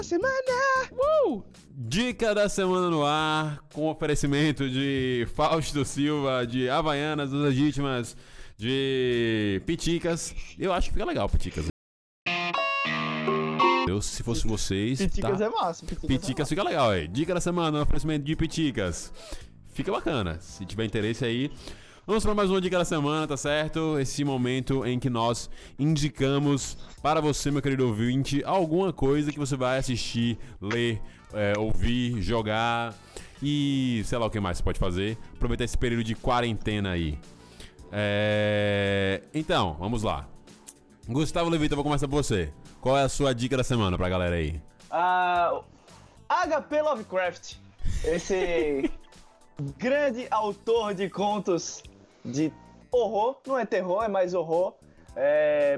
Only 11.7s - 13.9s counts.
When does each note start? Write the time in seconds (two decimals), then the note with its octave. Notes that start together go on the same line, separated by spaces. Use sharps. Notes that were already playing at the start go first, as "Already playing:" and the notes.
12.27 F3 F4
12.54 C#5 E5 C6
12.85 D#2
13.27 G4
13.60 C4 F4 A#5 C#6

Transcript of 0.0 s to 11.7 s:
semana! Uh! Dica da semana no ar, com oferecimento de Fausto Silva, de Havaianas dos Legítimas, de Piticas. Eu acho que fica legal, Piticas.